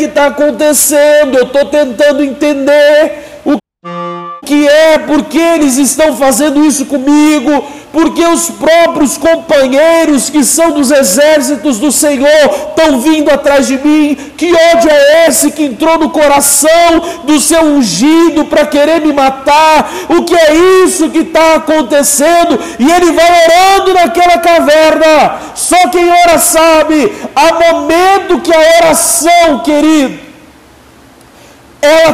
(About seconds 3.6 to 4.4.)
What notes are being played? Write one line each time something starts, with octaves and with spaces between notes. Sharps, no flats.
F3 D6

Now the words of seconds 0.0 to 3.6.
está acontecendo? Eu estou tentando entender o